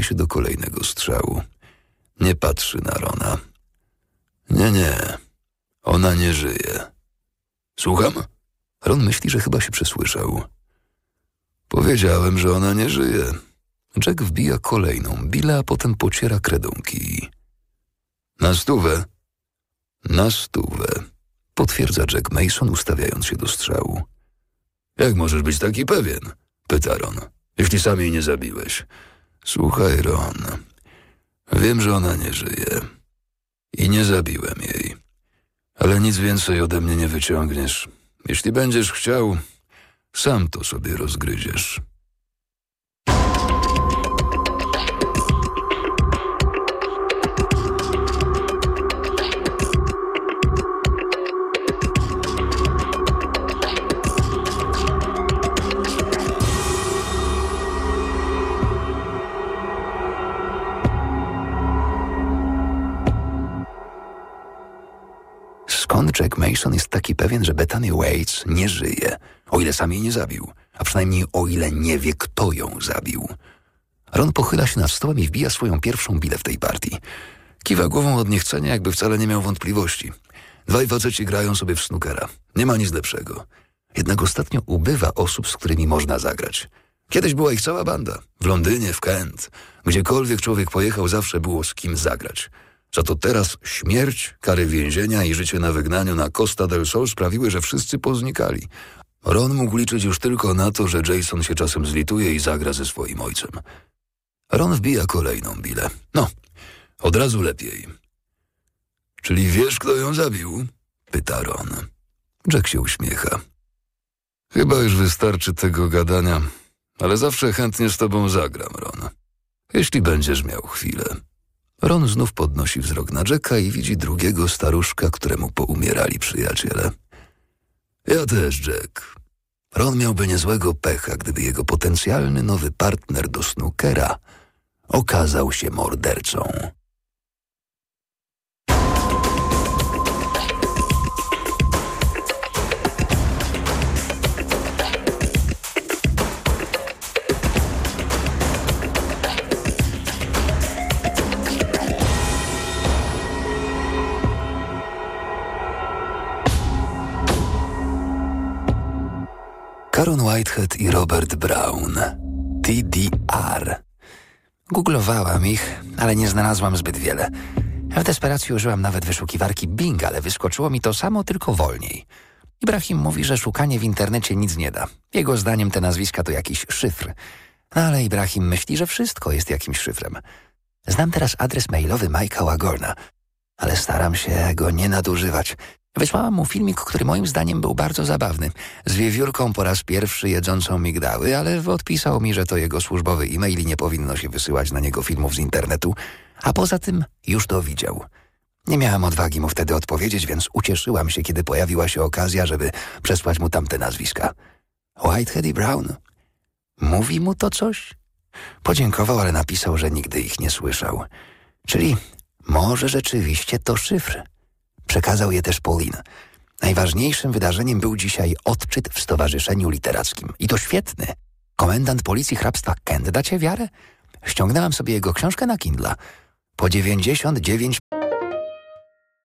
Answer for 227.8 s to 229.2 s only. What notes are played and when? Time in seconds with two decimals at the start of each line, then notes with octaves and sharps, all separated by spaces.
227.92 D#4
228.02 D5
228.12 A#4
228.21 F4
228.31 D#5